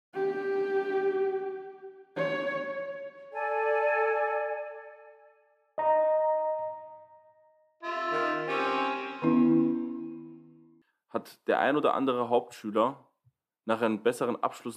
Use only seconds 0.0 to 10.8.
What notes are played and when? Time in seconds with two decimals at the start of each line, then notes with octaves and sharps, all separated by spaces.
0.15 G4
2.17 C#5
3.32 A4 D5 G#5
5.78 D#5 A#5
7.83 F4 E5
8.12 D#3
8.48 C4 C#4 G4
9.22 D#3 B3 C#4 E4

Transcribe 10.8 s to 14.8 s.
hat der ein oder andere Hauptschüler nachher einen besseren Abschluss